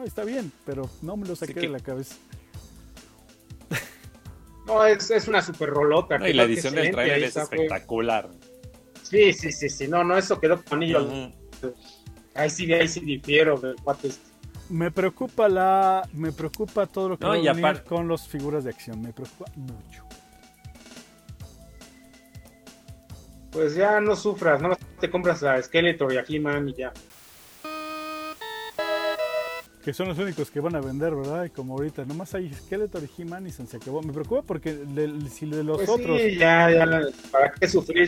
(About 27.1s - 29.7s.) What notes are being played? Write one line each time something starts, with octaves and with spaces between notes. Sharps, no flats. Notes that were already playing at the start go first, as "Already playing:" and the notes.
D#4
A4 A#5
E4 G#4 D#5 B5
B4 E5